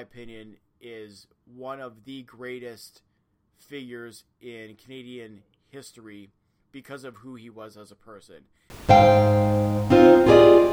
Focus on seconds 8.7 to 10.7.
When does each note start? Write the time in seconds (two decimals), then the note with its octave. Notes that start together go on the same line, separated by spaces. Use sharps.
8.89 G#2 C5 F5 G5
9.90 C4 D#4 F4 C5
10.27 F4 G4 G#4 A#4 D5 D#5